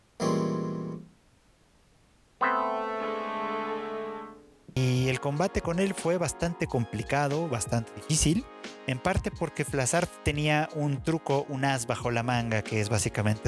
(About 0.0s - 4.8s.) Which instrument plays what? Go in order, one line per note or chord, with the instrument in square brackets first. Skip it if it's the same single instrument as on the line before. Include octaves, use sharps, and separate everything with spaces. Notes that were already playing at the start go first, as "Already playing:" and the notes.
[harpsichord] E2 A#2 G3 G#3 C4 C#4
[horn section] A3 [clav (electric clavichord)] B3 C4 E5
[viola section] D3 G#3